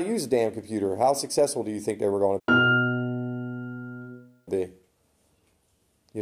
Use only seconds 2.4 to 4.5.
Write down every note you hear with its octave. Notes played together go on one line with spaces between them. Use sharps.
B2 F6